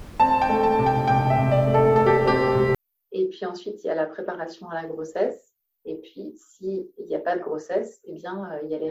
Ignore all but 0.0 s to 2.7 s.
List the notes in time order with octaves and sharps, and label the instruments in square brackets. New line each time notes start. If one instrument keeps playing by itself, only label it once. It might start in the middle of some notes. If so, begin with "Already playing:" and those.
[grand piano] C4 A5
G5
A3
A5
C3
G5
C3 G5
E5
C3
D5
A3
A4
A3 A4
G4
C4 G4
C3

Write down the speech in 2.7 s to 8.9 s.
Et puis ensuite, il y a la préparation à la grossesse. Et puis, s'il n'y a pas de grossesse, eh bien, euh, il y a les